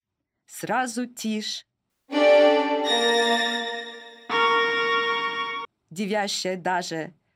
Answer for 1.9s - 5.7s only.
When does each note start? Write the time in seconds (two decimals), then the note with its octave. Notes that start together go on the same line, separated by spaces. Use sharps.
2.11 C#4 D4 G4 A4 D5
2.86 A#3 A6 A#6
4.30 A#4 C#6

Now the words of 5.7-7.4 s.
девящая даже.